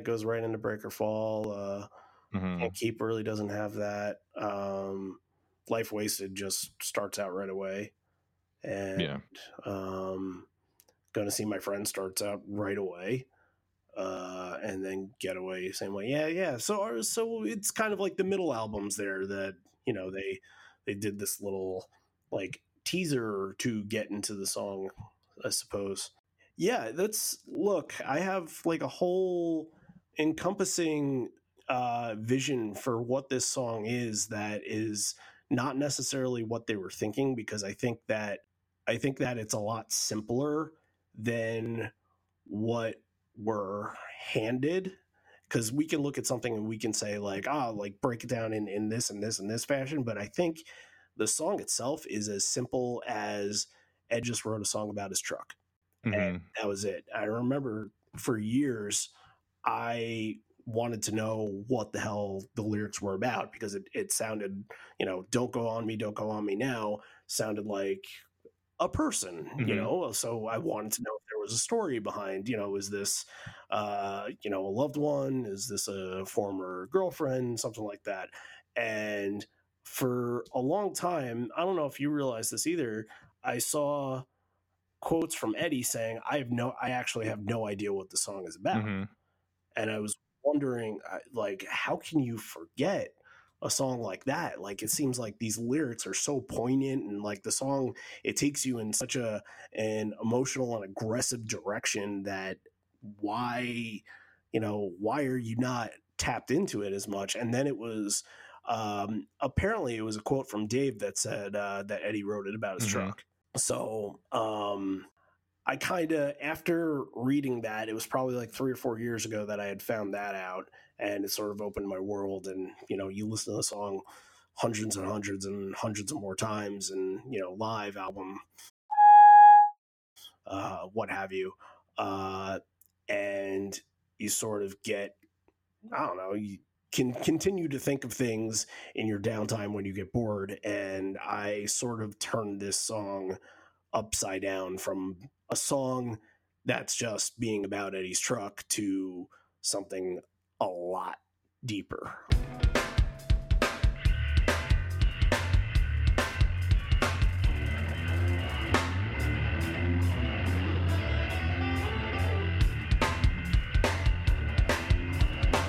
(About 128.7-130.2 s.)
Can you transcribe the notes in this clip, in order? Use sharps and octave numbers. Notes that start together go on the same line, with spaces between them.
G#5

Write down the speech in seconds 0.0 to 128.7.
It goes right into Breaker Fall. Uh, Mhm. Can't Keep really doesn't have that. Um, Life Wasted just starts out right away, and Yeah. um, Going to See My Friend starts out right away. Uh, and then Getaway same way. Yeah, yeah. So so it's kind of like the middle albums there that you know they they did this little like teaser to get into the song, I suppose. Yeah, that's look. I have like a whole encompassing uh, vision for what this song is that is not necessarily what they were thinking because I think that I think that it's a lot simpler than what we're handed because we can look at something and we can say like ah like break it down in in this and this and this fashion but I think the song itself is as simple as Ed just wrote a song about his truck Mhm. and that was it. I remember for years I wanted to know what the hell the lyrics were about because it, it sounded, you know, don't go on me, don't go on me now sounded like a person, you Mhm. know. So I wanted to know if there was a story behind, you know, is this uh, you know, a loved one? Is this a former girlfriend? Something like that. And for a long time, I don't know if you realize this either, I saw quotes from Eddie saying, "I have no, I actually have no idea what the song is about," Mhm. and I was wondering, like, how can you forget a song like that? Like, it seems like these lyrics are so poignant, and like the song, it takes you in such a an emotional and aggressive direction that why, you know, why are you not tapped into it as much? And then it was. Um, apparently, it was a quote from Dave that said uh, that Eddie wrote it about his Mhm. truck. So, um, I kind of, after reading that, it was probably like three or four years ago that I had found that out, and it sort of opened my world. And you know, you listen to the song hundreds and hundreds and hundreds of more times, and you know, live album,